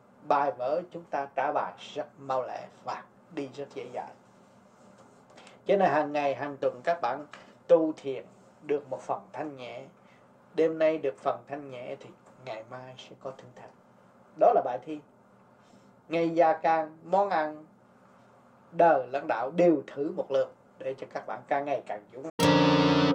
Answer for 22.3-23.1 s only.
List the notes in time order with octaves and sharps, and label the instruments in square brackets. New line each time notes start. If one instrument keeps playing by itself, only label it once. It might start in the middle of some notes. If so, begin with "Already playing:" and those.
[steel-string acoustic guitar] F2 D3 [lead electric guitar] C#4 A#4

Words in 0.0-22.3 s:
bài vở chúng ta trả bài rất mau lẹ và đi rất dễ dàng cho nên hàng ngày, hàng tuần các bạn tu thiền được một phần thanh nhẹ. Đêm nay được phần thanh nhẹ thì ngày mai sẽ có thử thách đó là bài thi. Ngày gia can món ăn đời lãnh đạo đều thử một lượt để cho các bạn càng ngày càng dũng